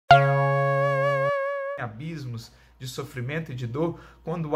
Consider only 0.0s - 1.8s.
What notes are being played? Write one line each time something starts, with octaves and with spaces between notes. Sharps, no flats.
C#3 C#5 F5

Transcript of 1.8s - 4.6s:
abismos de sofrimento e de dor, quando